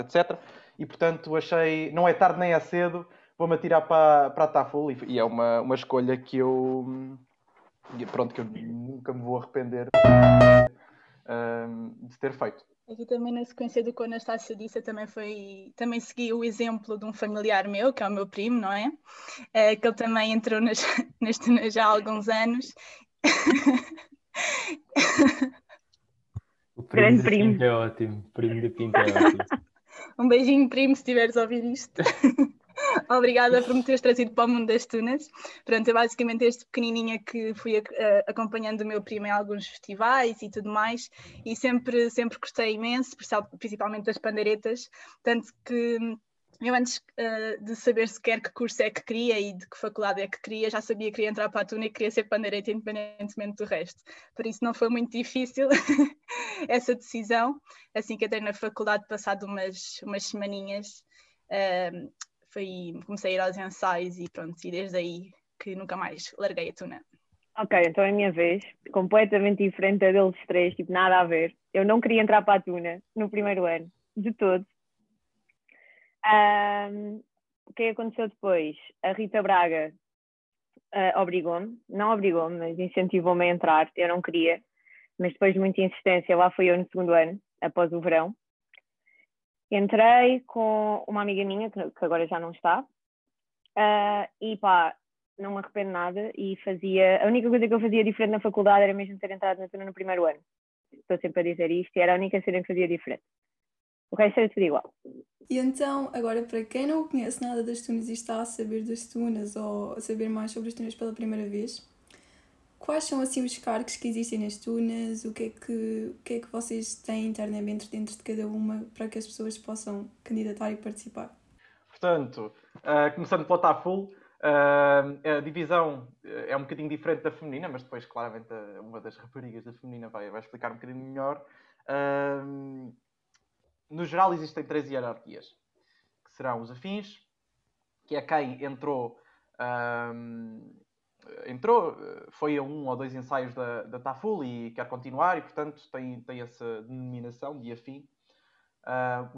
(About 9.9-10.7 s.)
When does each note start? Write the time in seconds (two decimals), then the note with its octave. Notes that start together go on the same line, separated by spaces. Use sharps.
9.94 E5
10.04 B1 B2 D#5
10.23 E5
10.41 D#5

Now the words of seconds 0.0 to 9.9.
etc. E, portanto, achei, não é tarde nem é cedo, vou-me atirar para, para a Tafel e, e, é uma, uma escolha que eu pronto, que eu nunca me vou arrepender